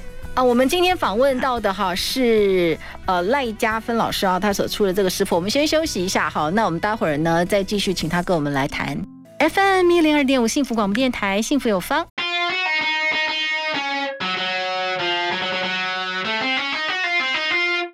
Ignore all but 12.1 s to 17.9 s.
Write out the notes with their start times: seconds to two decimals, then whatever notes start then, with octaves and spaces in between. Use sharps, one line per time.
12.19 F4
12.50 F#4
12.66 D#4
12.81 D#4
13.13 D#4
13.28 D#4
13.75 C#4
14.22 F#3
14.38 F#3
15.00 F3
15.32 F#3
15.42 F#3
15.52 F#3
15.63 F#3
16.25 A3
16.41 C4
16.57 C#4
16.72 D#4
16.88 F#4
17.04 F4
17.20 C4
17.34 D#4
17.51 F4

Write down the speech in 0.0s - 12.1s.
啊，我们今天访问到的哈是呃赖佳芬老师啊，他所出的这个食谱，我们先休息一下哈，那我们待会儿呢再继续请他跟我们来谈。FM 一零二点五幸福广播电台，幸福有方。